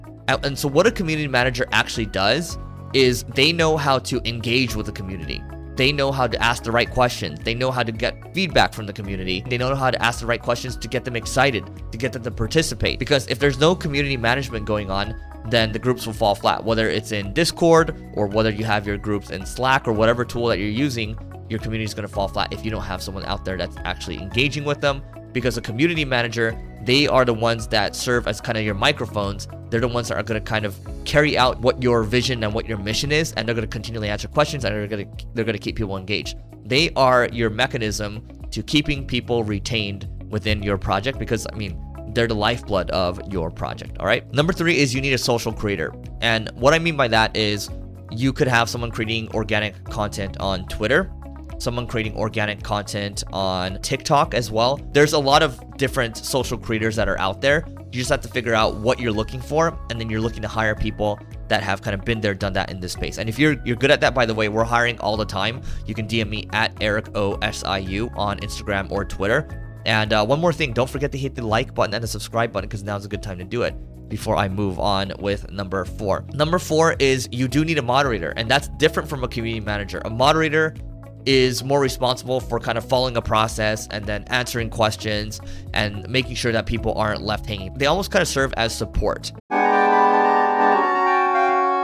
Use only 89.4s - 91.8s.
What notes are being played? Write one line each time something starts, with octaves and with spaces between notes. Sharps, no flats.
G#3 B3 D4 G4 F#5 G#5
A#5
G5 A5
A5 B5
A5
A#5
A5
A#5
A5
C#4 F#4 A#5
A5
A#5
G5 A5
F5 G5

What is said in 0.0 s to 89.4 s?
And so, what a community manager actually does is they know how to engage with the community. They know how to ask the right questions. They know how to get feedback from the community. They know how to ask the right questions to get them excited, to get them to participate. Because if there's no community management going on, then the groups will fall flat. Whether it's in Discord or whether you have your groups in Slack or whatever tool that you're using, your community is going to fall flat if you don't have someone out there that's actually engaging with them. Because a community manager they are the ones that serve as kind of your microphones. They're the ones that are going to kind of carry out what your vision and what your mission is, and they're going to continually answer questions and they're going to they're going to keep people engaged. They are your mechanism to keeping people retained within your project because I mean they're the lifeblood of your project. All right. Number three is you need a social creator, and what I mean by that is you could have someone creating organic content on Twitter someone creating organic content on TikTok as well. There's a lot of different social creators that are out there. You just have to figure out what you're looking for, and then you're looking to hire people that have kind of been there, done that in this space. And if you're you're good at that, by the way, we're hiring all the time. You can DM me at Eric O S I U on Instagram or Twitter. And uh, one more thing, don't forget to hit the like button and the subscribe button because now's a good time to do it before I move on with number four. Number four is you do need a moderator, and that's different from a community manager. A moderator is more responsible for kind of following a process and then answering questions and making sure that people aren't left hanging. They almost kind of serve as support.